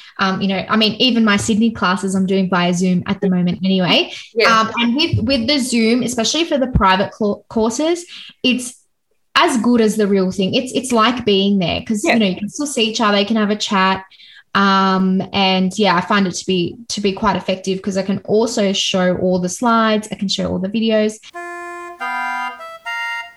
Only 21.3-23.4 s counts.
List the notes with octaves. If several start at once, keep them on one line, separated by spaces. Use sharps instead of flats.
F4
B3 F5 G5
E5
F5 A#5